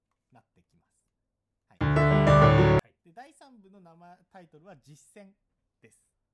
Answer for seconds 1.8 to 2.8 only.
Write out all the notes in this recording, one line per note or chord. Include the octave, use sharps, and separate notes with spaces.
D2
D3 E5
G3
D2 D5
A2 C#5
F#3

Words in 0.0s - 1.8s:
なってきます。はい。